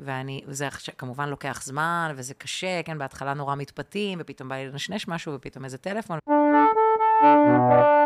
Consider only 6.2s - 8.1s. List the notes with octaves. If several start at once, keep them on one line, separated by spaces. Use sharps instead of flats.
D4
A4
A4
A4
D4
B2
D4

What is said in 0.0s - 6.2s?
ואני, וזה כמובן לוקח זמן, וזה קשה, כן, בהתחלה נורא מתפתים, ופתאום בא לי לנשנש משהו, ופתאום איזה טלפון,